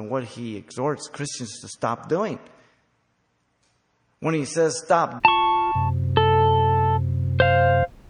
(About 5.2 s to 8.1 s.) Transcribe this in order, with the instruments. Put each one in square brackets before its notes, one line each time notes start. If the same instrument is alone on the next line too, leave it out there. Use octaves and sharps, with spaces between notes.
[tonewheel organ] F4 [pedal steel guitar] A5 C#6
[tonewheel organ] F#2 C3
[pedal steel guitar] A4
C5 F5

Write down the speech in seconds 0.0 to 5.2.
and what he exhorts Christians to stop doing. When he says stop